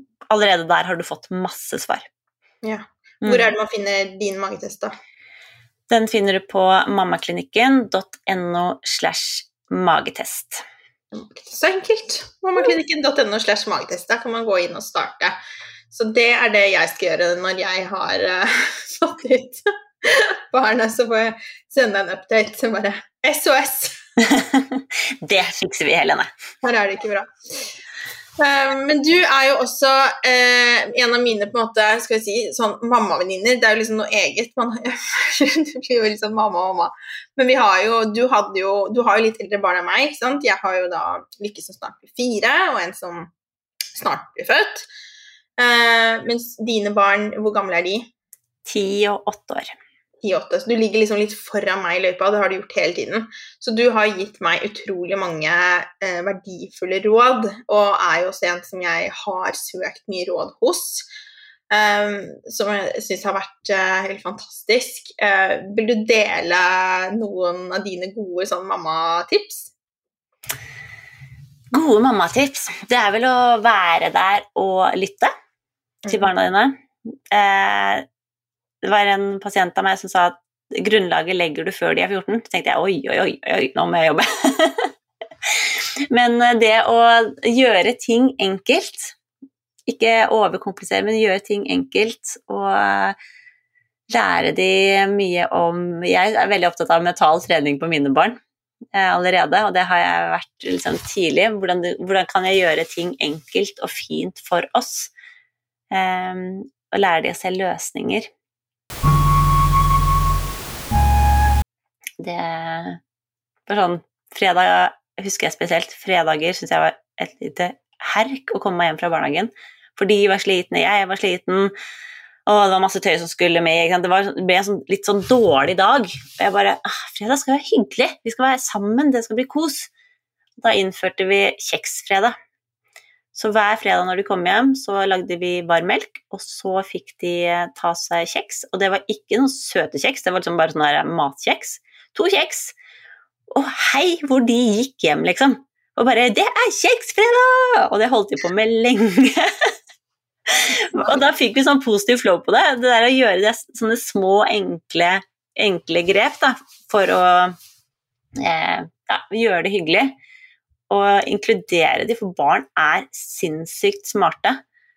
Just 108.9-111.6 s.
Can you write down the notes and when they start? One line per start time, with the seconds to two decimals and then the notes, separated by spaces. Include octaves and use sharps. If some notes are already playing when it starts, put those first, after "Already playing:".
109.03 F1 D3 E3 C#6
110.91 C#2 A2 G#5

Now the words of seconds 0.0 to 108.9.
Allerede der har du fått masse svar. Ja. Mm. Hvor er det man finner din magetest, da? Den finner du på mammaklinikken.no slash magetest. Så enkelt. Mammaklinikken.no slash magetest. Der kan man gå inn og starte. Så det er det jeg skal gjøre når jeg har uh, fått ut barnet. Så får jeg sende en update som bare SOS. det fikser vi, Helene. Her er det ikke bra. Uh, men du er jo også eh, en av mine på en måte, skal vi si, sånn mammavenninner. Det er jo liksom noe eget. Man blir jo liksom mamma og mamma. Men vi har jo, du, hadde jo, du har jo litt eldre barn enn meg. ikke sant? Jeg har jo da Lykke som snart blir fire, og en som snart blir født. Eh, mens dine barn, hvor gamle er de? Ti og åtte år. 10-8, så du ligger liksom litt foran meg i løypa, det har du gjort hele tiden. Så du har gitt meg utrolig mange eh, verdifulle råd, og er jo også en som jeg har søkt mye råd hos. Um, som jeg syns har vært uh, helt fantastisk. Uh, vil du dele noen av dine gode sånn mammatips? Gode mammatips? Det er vel å være der og lytte til barna dine. Uh, det var en pasient av meg som sa at grunnlaget legger du før de er 14. Så tenkte jeg oi, oi, oi, oi nå må jeg jobbe. men det å gjøre ting enkelt, ikke overkomplisere, men gjøre ting enkelt og lære de mye om Jeg er veldig opptatt av mental trening på mine barn eh, allerede, og det har jeg vært liksom, tidlig. Hvordan, hvordan, kan jeg gjøre ting enkelt og fint for oss? Um, og lære de å se løsninger